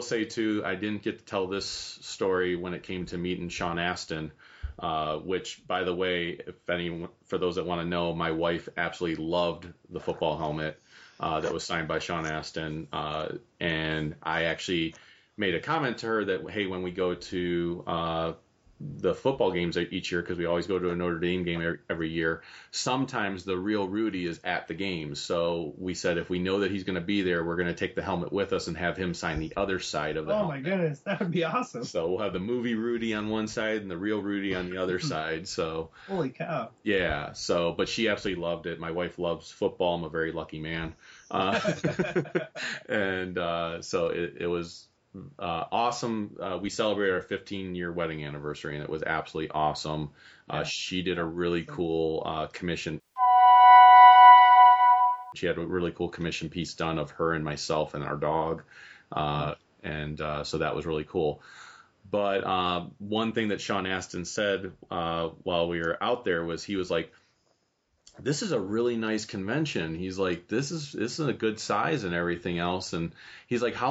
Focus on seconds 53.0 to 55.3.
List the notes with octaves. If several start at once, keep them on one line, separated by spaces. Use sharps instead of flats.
F#5 B5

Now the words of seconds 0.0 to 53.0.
say too, I didn't get to tell this story when it came to meeting Sean Astin, uh, which, by the way, if any for those that want to know, my wife absolutely loved the football helmet uh, that was signed by Sean Astin, uh, and I actually made a comment to her that hey, when we go to uh, the football games each year because we always go to a Notre Dame game every, every year. Sometimes the real Rudy is at the game, so we said if we know that he's going to be there, we're going to take the helmet with us and have him sign the other side of the Oh helmet. my goodness, that would be awesome! So we'll have the movie Rudy on one side and the real Rudy on the other side. So Holy cow! yeah. So, but she absolutely loved it. My wife loves football. I'm a very lucky man. Uh, and uh, so it, it was uh, awesome. Uh, we celebrated our 15 year wedding anniversary, and it was absolutely awesome. Uh, She did a really cool uh, commission.